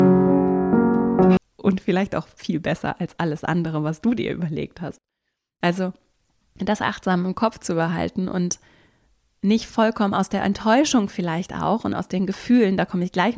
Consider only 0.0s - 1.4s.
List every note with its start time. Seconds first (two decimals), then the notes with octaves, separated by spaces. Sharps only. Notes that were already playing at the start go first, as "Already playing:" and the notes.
Already playing: C#3 F#3
0.27 C#4
0.73 A#3
1.19 F#3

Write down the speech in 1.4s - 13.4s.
und vielleicht auch viel besser als alles andere, was du dir überlegt hast. Also das achtsam im Kopf zu behalten und nicht vollkommen aus der Enttäuschung vielleicht auch und aus den Gefühlen, da komme ich gleich